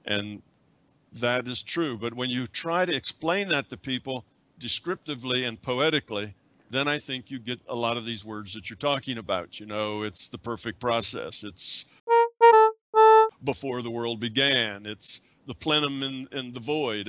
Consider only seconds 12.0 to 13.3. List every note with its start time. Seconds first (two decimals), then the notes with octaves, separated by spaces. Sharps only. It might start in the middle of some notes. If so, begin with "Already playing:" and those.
12.09 A#4
12.42 A#4
12.52 A4
12.96 A4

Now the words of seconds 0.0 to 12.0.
and that is true. But when you try to explain that to people descriptively and poetically, then I think you get a lot of these words that you're talking about. You know, it's the perfect process. It's